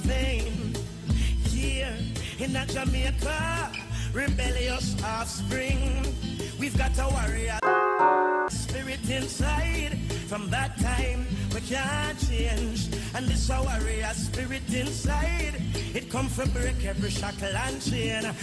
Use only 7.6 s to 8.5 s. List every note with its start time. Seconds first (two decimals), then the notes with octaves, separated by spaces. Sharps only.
7.62 F#4 G#4 C5
7.99 F#3 D4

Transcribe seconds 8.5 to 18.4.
spirit inside. From that time, we can't change. And this a warrior spirit inside. It come from break every shackle and chain.